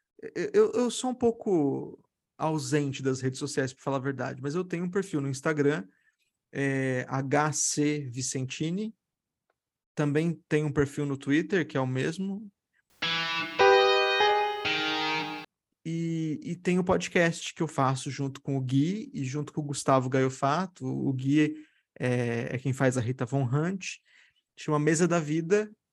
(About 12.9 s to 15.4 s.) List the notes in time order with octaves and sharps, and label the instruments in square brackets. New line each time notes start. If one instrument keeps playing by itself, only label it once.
[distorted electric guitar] E3
[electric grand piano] G4 B4 [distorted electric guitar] D#5
[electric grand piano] G#4
[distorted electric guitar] D#3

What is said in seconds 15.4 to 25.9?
E, e tem o podcast que eu faço junto com o Gui e junto com o Gustavo Gaiofato. O Gui é, é quem faz a Rita Von Hunt. Chama Mesa da Vida.